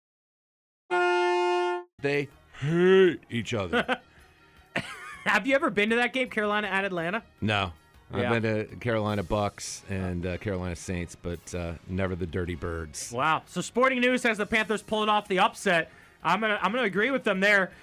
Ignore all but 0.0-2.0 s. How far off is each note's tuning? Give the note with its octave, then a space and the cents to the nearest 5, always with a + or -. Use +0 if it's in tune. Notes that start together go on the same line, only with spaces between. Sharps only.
F4 +30 A5 +10